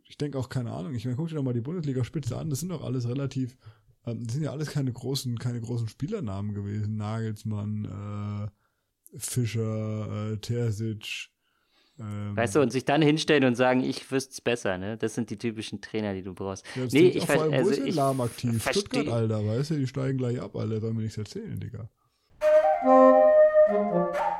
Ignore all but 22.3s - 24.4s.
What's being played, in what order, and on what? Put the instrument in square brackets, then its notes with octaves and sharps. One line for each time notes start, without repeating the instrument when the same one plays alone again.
[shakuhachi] D#5
D#5
G5
F5
[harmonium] C4 [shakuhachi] D#5
[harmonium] G#3 [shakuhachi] F5
[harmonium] F3 [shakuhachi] D5
[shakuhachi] D5
A#5
G#5